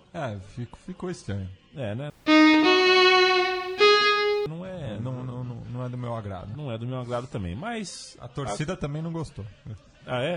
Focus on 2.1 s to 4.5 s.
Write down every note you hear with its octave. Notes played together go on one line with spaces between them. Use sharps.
D#4
F#4
G#4